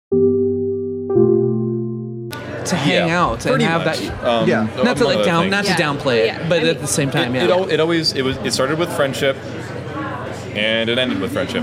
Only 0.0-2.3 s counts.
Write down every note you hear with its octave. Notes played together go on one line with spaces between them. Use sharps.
G2 E3 B3 G4
G4
B2 A3 F4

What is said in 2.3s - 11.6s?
to hang Yeah, out and have much. that. Um, Yeah. not to like down, things. not Yeah. to downplay it, Yeah. but I at the same time, it, yeah. it, it always it was it started with friendship and it ended with friendship.